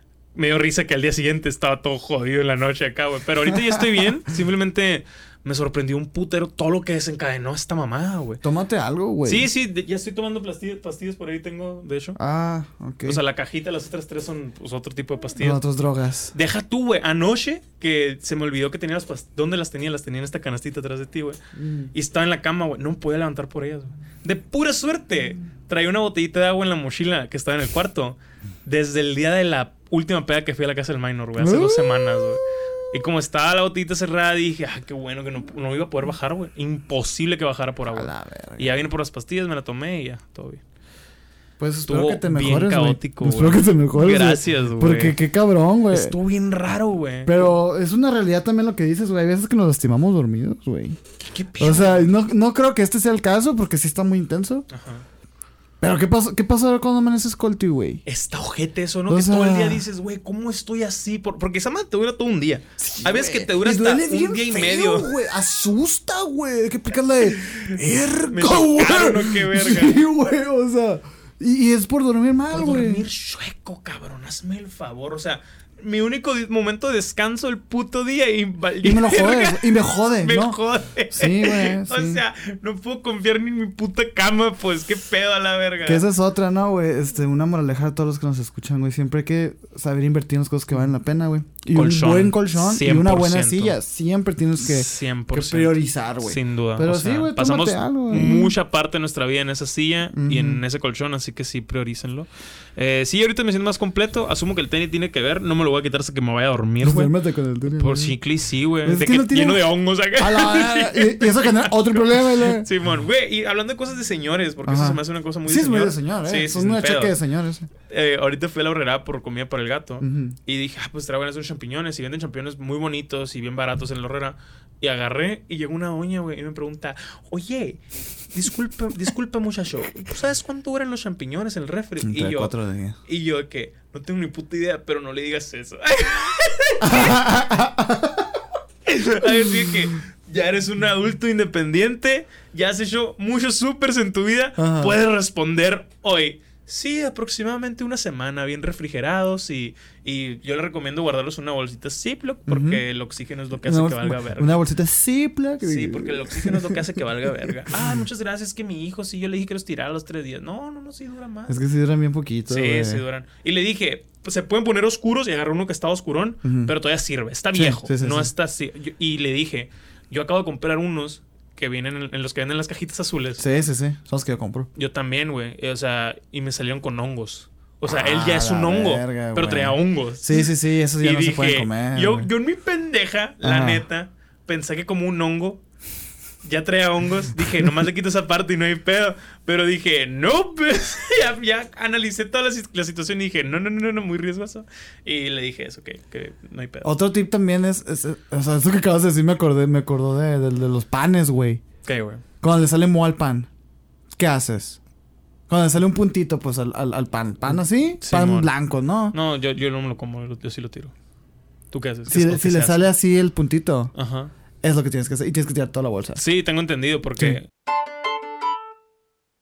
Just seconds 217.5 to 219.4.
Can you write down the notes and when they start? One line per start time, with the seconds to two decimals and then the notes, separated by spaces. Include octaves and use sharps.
217.67 D4 A5 C6
217.86 D4
218.04 A4 A5 C6
218.22 D4
218.41 A4 B5 D6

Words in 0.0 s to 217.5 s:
me dio risa que al día siguiente estaba todo jodido en la noche acá, güey. Pero ahorita ya estoy bien. Simplemente me sorprendió un putero todo lo que desencadenó esta mamada, güey. Tómate algo, güey. Sí, sí, ya estoy tomando pastillas, pastillas por ahí tengo, de hecho. Ah, ok. O sea, la cajita, las otras tres son pues, otro tipo de pastillas. otras drogas. Deja tú, güey. Anoche, que se me olvidó que tenía las pastillas. ¿Dónde las tenía? Las tenía en esta canastita atrás de ti, güey. Mm. Y estaba en la cama, güey. No me podía levantar por ellas, güey. De pura suerte. Traía una botellita de agua en la mochila que estaba en el cuarto. Desde el día de la última peda que fui a la casa del minor, güey. Hace dos semanas, güey. Y como estaba la botellita cerrada, dije, ah, qué bueno que no, no iba a poder bajar, güey. Imposible que bajara por A agua. la verga. Y ya vine por las pastillas, me la tomé y ya, todo bien. Pues espero Estuvo que te bien mejores, güey. caótico, Espero güey. que te mejores. Gracias, güey. Porque qué cabrón, güey. Estuvo bien raro, güey. Pero es una realidad también lo que dices, güey. Hay veces que nos lastimamos dormidos, güey. ¿Qué, qué pedo? O sea, no, no creo que este sea el caso porque sí está muy intenso. Ajá. Pero ¿qué pasó, qué pasó cuando amaneces colty, güey? Está ojete eso, ¿no? O que todo el día dices, güey, ¿cómo estoy así? Por- porque esa madre te dura todo un día. Hay veces que te dura hasta un día y feo, medio. güey. Asusta, güey. Que pican la de. Me ¡Erga, chocaron, güey! ¿no? Qué verga. Sí, güey. O sea. Y, y es por dormir mal, Por güey. dormir chueco, cabrón. Hazme el favor. O sea, mi único momento de descanso el puto día y... Y me lo jode, y me jode, Me ¿no? jode. Sí, güey, O sea, no puedo confiar ni en mi puta cama, pues. Qué pedo a la verga. Que esa es otra, ¿no, güey? Este, una moraleja a todos los que nos escuchan, güey. Siempre hay que saber invertir en las cosas que valen la pena, güey. Y Colchón, un buen colchón y una buena 100%. silla. Siempre tienes que, 100%. que priorizar, güey. Sin duda. Pero O sí, güey, pasamos algo, mucha parte de nuestra vida en esa silla y en ese colchón, así que sí, priorícenlo. Eh, sí, ahorita me siento más completo. Asumo que el tenis tiene que ver. No me lo voy a quitar hasta que me vaya a dormir, güey. Con el tenis, Por chicle, sí, güey. Es De que que no tiene- Lleno de hongos acá. A la verga. y, eso genera otro problema, güey. Simón, güey, y hablando de cosas de señores, porque Ajá. eso se me hace una cosa muy sí, de es muy de señor, eh. Sí, una pedo. cheque de señores. Eh, ahorita fui a la horrera por comida para el gato. Y dije, ah, pues traigan esos champiñones. Y venden champiñones muy bonitos y bien baratos en la horrera. Y agarré y llegó una doña, güey, y me pregunta, oye, disculpa, disculpa muchacho, ¿tú sabes cuánto duran los champiñones en el refri? y yo, días. y yo de que, no tengo ni puta idea, pero no le digas eso. Así que ya eres un adulto independiente, ya has hecho muchos supers en tu vida, Ajá. puedes responder hoy. Sí, aproximadamente una semana, bien refrigerados y, y yo le recomiendo guardarlos en una bolsita Ziploc porque el oxígeno es lo que hace Una, que valga verga. una bolsita Ziploc. Sí, porque el oxígeno es lo que hace que valga verga. Ah, muchas gracias, que mi hijo, sí, yo le dije que los tirara a los tres días. No, no, no, sí dura más. Es que sí duran bien poquito, Sí, güey. sí duran. Y le dije, pues, se pueden poner oscuros y agarrar uno que está oscurón, pero todavía sirve. Está viejo, sí, sí, no está así. Yo- y le dije, yo acabo de comprar unos que vienen en, en los que venden las cajitas azules. Sí, sí, sí. Son los que yo compro. Yo también, güey. O sea, y me salieron con hongos. O sea, Ah, él ya es un la hongo, verga, pero traía hongos. Sí, sí, sí. Esos ya y no dije, se pueden comer. yo, yo en mi pendeja, la Ajá. neta, pensé que como un hongo ya traía hongos. Dije, nomás le quito esa parte y no hay pedo. Pero dije, no, pues. ya, ya analicé toda la, la situación y dije, no, no, no, no, no, muy riesgoso. Y le dije eso, que, que no hay pedo. Otro tip también es, es- es- O sea, eso que acabas de decir me acordé, me acordó de, de- de los panes, güey. ¿Qué, güey? Cuando le sale moho al pan, ¿qué haces? Cuando le sale un puntito, pues al, al, al pan. ¿Pan así? Sí, pan mon. blanco, ¿no? No, yo, yo no me lo como, yo sí lo tiro. ¿Tú qué haces? si ¿Qué- le- qué si le hace? sale así el puntito, Ajá. Es lo que tienes que hacer. Y tienes que tirar toda la bolsa. Sí, tengo entendido, porque Sí.